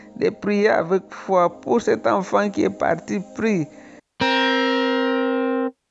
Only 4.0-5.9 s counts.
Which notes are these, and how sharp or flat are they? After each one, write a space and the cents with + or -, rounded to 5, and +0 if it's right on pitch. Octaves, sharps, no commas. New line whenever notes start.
C4 +10 A#4 +25